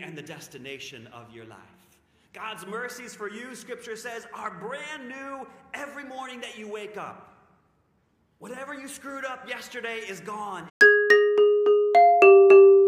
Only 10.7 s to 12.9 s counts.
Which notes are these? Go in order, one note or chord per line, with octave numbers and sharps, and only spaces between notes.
G#4 G#6
G#4 A#6
G#4
G#4
F5
G4
G4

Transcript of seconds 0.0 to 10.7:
and the destination of your life. God's mercies for you, Scripture says, are brand new every morning that you wake up. Whatever you screwed up yesterday is gone.